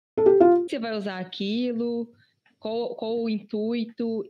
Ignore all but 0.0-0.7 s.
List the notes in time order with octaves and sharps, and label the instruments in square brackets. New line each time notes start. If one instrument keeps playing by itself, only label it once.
[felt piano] A4
G4
F4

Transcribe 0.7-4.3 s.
você vai usar aquilo? Qual, qual o intuito